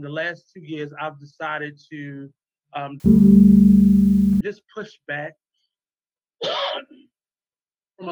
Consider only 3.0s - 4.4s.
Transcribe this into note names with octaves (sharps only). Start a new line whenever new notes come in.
D2 G3 A3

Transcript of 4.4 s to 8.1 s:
just push back from a